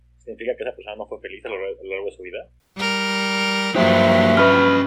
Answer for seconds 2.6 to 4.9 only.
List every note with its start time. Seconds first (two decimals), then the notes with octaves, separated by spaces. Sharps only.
2.77 G3 A#4
3.76 G2 F3 F#3 A#3 G4 C5 E5
4.37 C#4 B4 D#5 B5 F6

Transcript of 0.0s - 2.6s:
significa que esa persona no fue feliz a lo, largo- a lo largo de su vida.